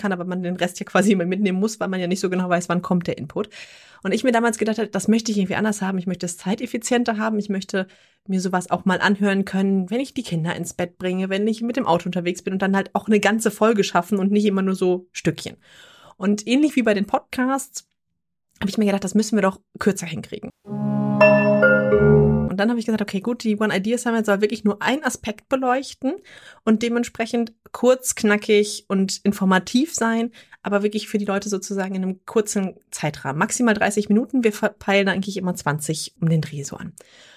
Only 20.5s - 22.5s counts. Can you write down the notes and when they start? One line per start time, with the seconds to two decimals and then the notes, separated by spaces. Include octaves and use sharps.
20.69 C#3 G#3
21.21 D#5 B5 D#6
21.62 C5
21.92 D2 G#4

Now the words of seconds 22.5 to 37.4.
Und dann habe ich gesagt, okay, gut, die One Idea Summit soll wirklich nur einen Aspekt beleuchten und dementsprechend kurz, knackig und informativ sein, aber wirklich für die Leute sozusagen in einem kurzen Zeitrahmen. Maximal 30 Minuten. Wir verpeilen eigentlich immer 20 um den Dreh so an.